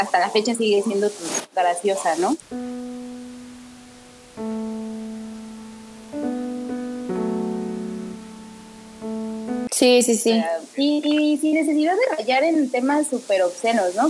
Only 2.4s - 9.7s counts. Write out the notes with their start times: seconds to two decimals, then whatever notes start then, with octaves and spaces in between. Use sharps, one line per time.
2.51 B3
4.37 A3
6.13 D4
6.23 B3
6.69 B3
7.09 F#3
7.15 A3
9.02 A3
9.48 B3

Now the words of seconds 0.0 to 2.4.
hasta la fecha sigue siendo graciosa, ¿no?